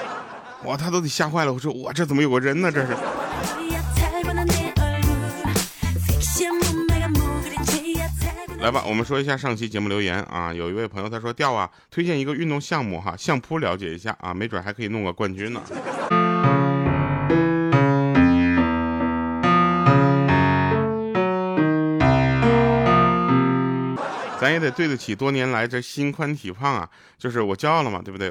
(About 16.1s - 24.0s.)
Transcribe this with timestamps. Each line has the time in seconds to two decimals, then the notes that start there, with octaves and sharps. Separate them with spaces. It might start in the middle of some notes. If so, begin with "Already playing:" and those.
Already playing: F3 A3
16.43 C#3
16.86 G1
17.30 E3
17.72 C#3
18.15 F2
18.57 E2
19.00 E2
19.43 F3
19.86 C#3
20.28 F#2
20.71 A3
21.15 F#3
21.57 D#3
22.00 C2
22.42 A#3
22.86 F3
23.28 C3